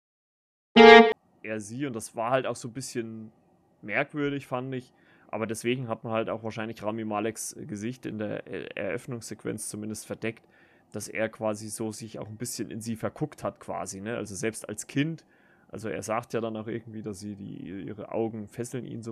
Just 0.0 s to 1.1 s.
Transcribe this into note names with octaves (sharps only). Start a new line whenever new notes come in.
A#3 G#4 A4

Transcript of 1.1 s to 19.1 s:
er sie, und das war halt auch so ein bisschen merkwürdig, fand ich, aber deswegen hat man halt auch wahrscheinlich Rami Maleks Gesicht in der Eröffnungssequenz zumindest verdeckt, dass er quasi so sich auch ein bisschen in sie verguckt hat, quasi, ne? Also selbst als Kind, also er sagt ja dann auch irgendwie, dass sie die, ihre Augen fesseln ihn so